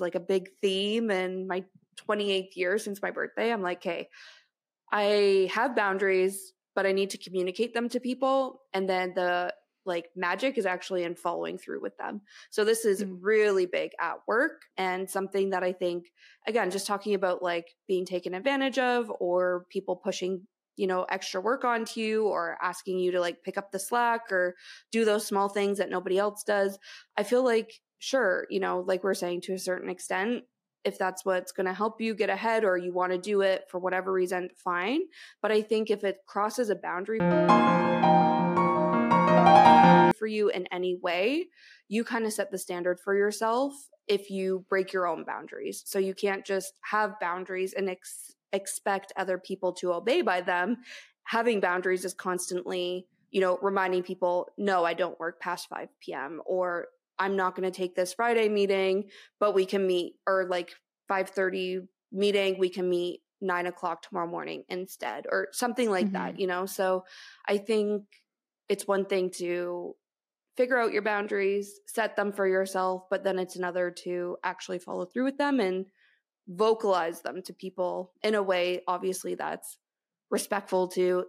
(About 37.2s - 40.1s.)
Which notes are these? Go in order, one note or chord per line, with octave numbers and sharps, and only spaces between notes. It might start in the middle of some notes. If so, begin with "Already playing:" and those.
Already playing: F3
D#4
A#3 G#5 C6
F3
F3
D#4 G5 A#5
A#3
F3
F3 A#5 C#6
D#4
A#3
F3 A#5 C#6
F3 D#5
F5
D#4 G5
G#5
A#3 G5 A#5
F3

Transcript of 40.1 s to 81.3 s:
for you in any way, you kind of set the standard for yourself if you break your own boundaries. So you can't just have boundaries and ex- expect other people to obey by them. Having boundaries is constantly you know, reminding people, no, I don't work past 5 p.m. or I'm not going to take this Friday meeting, but we can meet or like 5:30 meeting, we can meet nine o'clock tomorrow morning instead, or something like mm-hmm. that, you know? So I think it's one thing to figure out your boundaries, set them for yourself, but then it's another to actually follow through with them and vocalize them to people in a way, obviously, that's respectful to